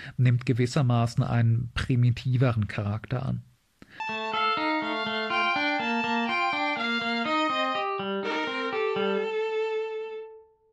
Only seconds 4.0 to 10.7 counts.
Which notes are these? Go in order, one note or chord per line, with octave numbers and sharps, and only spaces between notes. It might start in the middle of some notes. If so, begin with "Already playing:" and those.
Already playing: A5
A3
A4 F5
D#4
A3 F5
A3
F4 G5
D4
A#3 A5
A#3
F4 G5
D4
A#3 F5
A#3
D#4 D#5
C4
G4
G3
D#4 A#4
C4
G4 A4
G3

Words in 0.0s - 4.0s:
nimmt gewissermaßen einen primitiveren Charakter an.